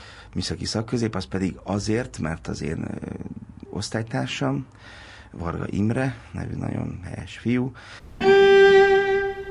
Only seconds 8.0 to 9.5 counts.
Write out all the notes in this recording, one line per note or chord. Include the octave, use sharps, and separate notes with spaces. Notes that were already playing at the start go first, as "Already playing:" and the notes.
G4